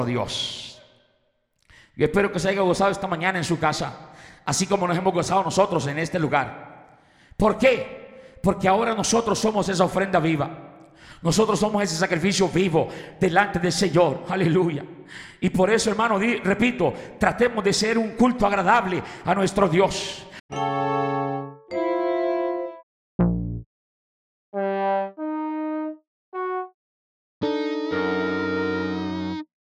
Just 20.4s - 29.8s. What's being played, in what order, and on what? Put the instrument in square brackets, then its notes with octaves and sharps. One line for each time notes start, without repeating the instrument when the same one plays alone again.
[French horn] C#3 [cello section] A4 C#5 [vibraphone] F5 G5
[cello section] E4 [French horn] F4 [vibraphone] C5
[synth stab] A#1
[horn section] G3
D#4
F#4
[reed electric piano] D4 A4 [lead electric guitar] D#4
[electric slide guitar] F#2 [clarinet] A#4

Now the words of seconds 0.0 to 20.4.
Dios. Yo espero que se haya gozado esta mañana en su casa, así como nos hemos gozado nosotros en este lugar. ¿Por qué? Porque ahora nosotros somos esa ofrenda viva. Nosotros somos ese sacrificio vivo delante del Señor. Aleluya. Y por eso, hermano, repito, tratemos de ser un culto agradable a nuestro Dios.